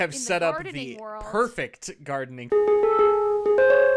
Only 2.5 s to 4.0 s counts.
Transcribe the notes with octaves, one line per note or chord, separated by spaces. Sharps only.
G#4
G#4
A4
G#4
G#4
C5
C#5